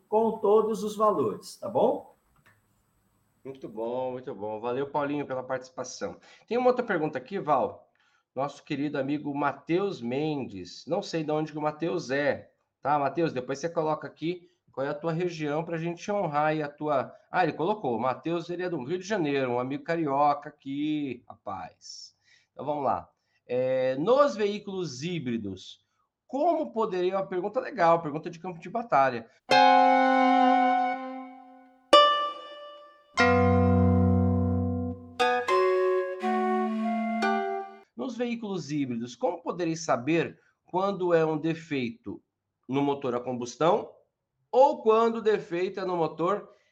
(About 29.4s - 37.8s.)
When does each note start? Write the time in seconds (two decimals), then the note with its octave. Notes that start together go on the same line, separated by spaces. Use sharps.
29.51 C4 C5 F#5 G#5
31.93 D5
33.18 F#2 B3 F5 C6
35.20 B3 G#5
35.48 F#4 C#5 C6
36.21 A3 F#4
36.83 F5
37.22 G4 F#6